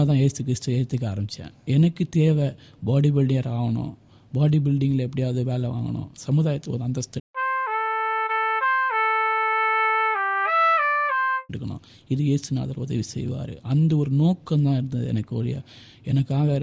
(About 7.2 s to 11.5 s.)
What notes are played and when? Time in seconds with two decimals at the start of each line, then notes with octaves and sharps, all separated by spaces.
7.36 C5
7.67 A4
8.29 A4
8.61 C5
8.91 A4
10.15 G4
10.47 E5
10.78 D5
11.10 C5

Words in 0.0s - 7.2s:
தான் ஏசு கிறிஸ்து ஏற்றுக்க ஆரம்பித்தேன் எனக்கு தேவை பாடி பில்டியர் ஆகணும். பாடி பில்டிங்கில் எப்படியாவது வேலை வாங்கணும் சமுதாயத்துக்கு ஒரு அந்தஸ்து